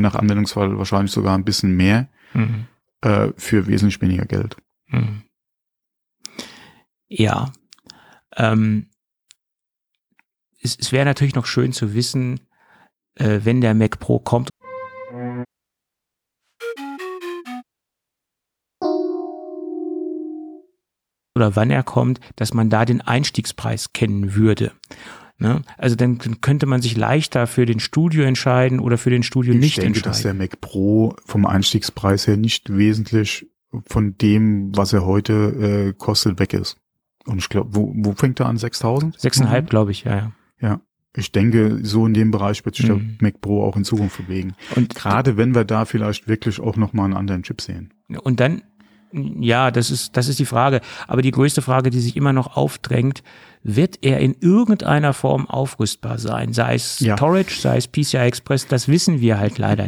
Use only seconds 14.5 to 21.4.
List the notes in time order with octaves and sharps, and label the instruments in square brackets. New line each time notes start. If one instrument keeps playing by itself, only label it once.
[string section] C5
B2
[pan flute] A#4
C#4
F#4
F4
B3
[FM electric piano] D#4 F4 F#4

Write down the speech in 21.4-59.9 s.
oder wann er kommt, dass man da den Einstiegspreis kennen würde. Ne? Also dann könnte man sich leichter für den Studio entscheiden oder für den Studio Ich nicht denke, dass der entscheiden. Mac Pro vom Einstiegspreis her nicht wesentlich von dem, was er heute äh, kostet, weg ist. Und ich glaube, wo, wo fängt er an? 6000? Sechseinhalb, glaube ich, ja. ja. Ja. Ich denke, so in dem Bereich wird sich Mhm. der Mac Pro auch in Zukunft bewegen. Und Gerade wenn wir da vielleicht wirklich auch nochmal einen anderen Chip sehen. Und dann, ja, das ist, das ist die Frage. Aber die größte Frage, die sich immer noch aufdrängt, wird er in irgendeiner Form aufrüstbar sein? Sei es Ja. Storage, sei es PCI Express, das wissen wir halt leider